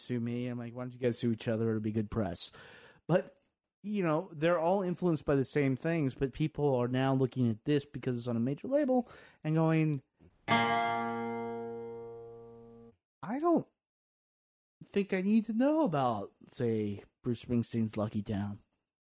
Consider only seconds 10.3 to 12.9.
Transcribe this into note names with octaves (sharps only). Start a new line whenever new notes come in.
A#2 A#3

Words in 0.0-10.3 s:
sue me." I'm like, "Why don't you guys sue each other? It'll be good press." But you know, they're all influenced by the same things, but people are now looking at this because it's on a major label and going,